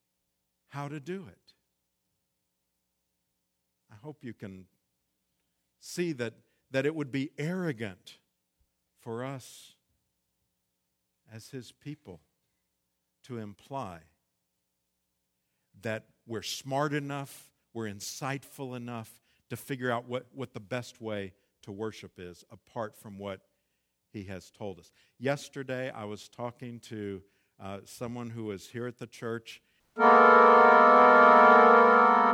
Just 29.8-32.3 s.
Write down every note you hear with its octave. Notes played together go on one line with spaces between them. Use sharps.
G#3 A#3 B3 A4 A#4